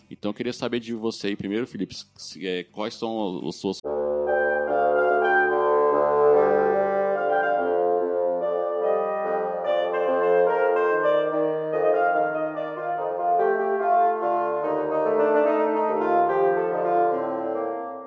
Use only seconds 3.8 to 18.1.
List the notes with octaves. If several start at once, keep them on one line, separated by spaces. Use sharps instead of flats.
D2
D2 G5
D2 F5
F5
D2
G5
D3
D2
G3
D3
F2 F5
G5
F5
F2
F2
F2 D5
G3 D#5
F2
F2 D5
C5
F2
C5
F2 A#4
C5
D#3
D5
D#3
F2 D#5
D#5
F5
D#3 F5
D#5
D#3 D5
F4
F2 D#4
F4
A3 G4
G4
A3 F4
D3 F4
D#2 D#4
D#4
A3
D4
D4
A3 D#4
D#4
D#2
F4
F3 G4
A4
D3 D#4
F4
A2 C4
A#3